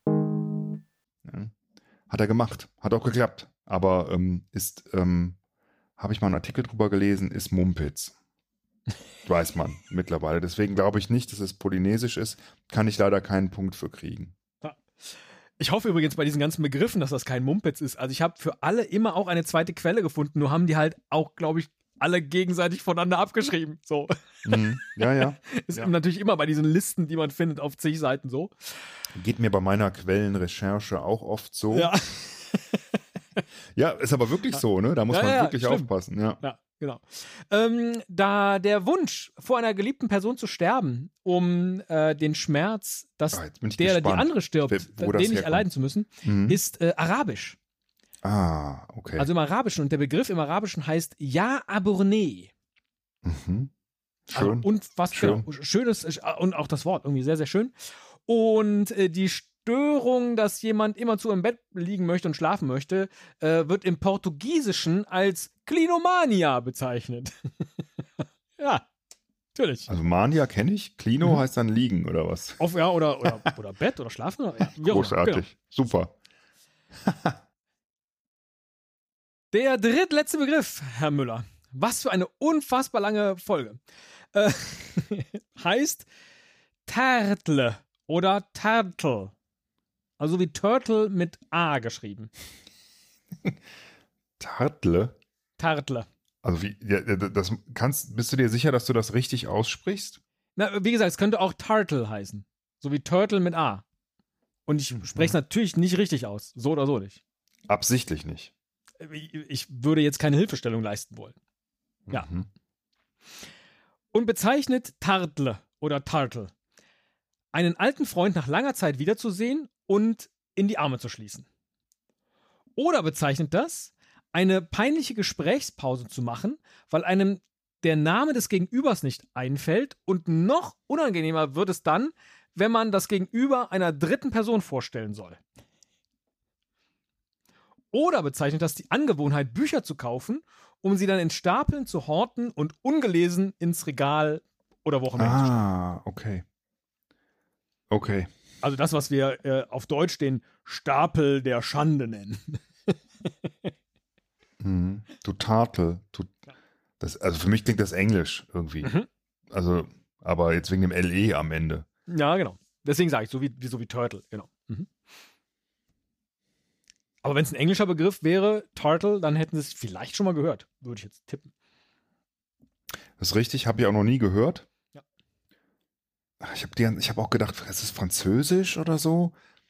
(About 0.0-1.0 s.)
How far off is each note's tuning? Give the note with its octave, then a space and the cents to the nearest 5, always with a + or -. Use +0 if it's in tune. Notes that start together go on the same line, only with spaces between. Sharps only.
D#3 +0 G#3 +5